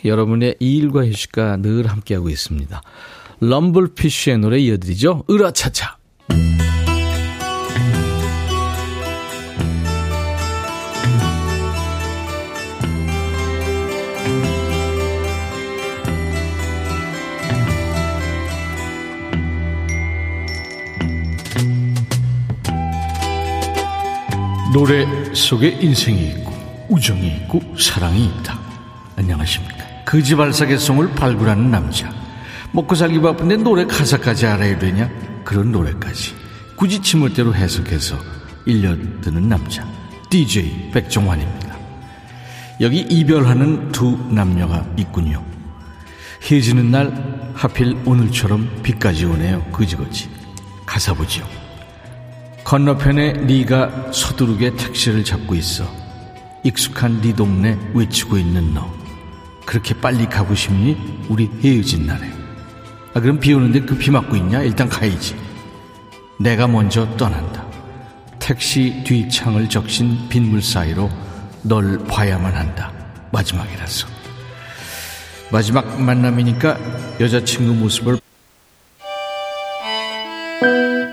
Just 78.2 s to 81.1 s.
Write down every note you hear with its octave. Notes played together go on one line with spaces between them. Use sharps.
D5 G5
A3 B5
E4
B3 G6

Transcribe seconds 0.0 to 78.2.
여러분의 일과 휴식과 늘 함께하고 있습니다. 럼블피쉬의 노래 이어드리죠. 으라차차. 노래 속에 인생이 있고 우정이 있고 사랑이 있다. 안녕하십니까. 거지발사계 송을 발굴하는 남자. 먹고 살기 바쁜데 노래 가사까지 알아야 되냐? 그런 노래까지 굳이 지멋대로 해석해서 1년 드는 남자. DJ 백종환입니다. 여기 이별하는 두 남녀가 있군요. 헤어지는 날 하필 오늘처럼 비까지 오네요. 그지거지. 가사 보지요. 건너편에 네가 서두르게 택시를 잡고 있어. 익숙한 네 동네 외치고 있는 너. 그렇게 빨리 가고 싶니? 우리 헤어진 날에. 아, 그럼 비 오는데 그비 맞고 있냐? 일단 가야지. 내가 먼저 떠난다. 택시 뒷창을 적신 빗물 사이로 널 봐야만 한다. 마지막이라서. 마지막 만남이니까 여자친구 모습을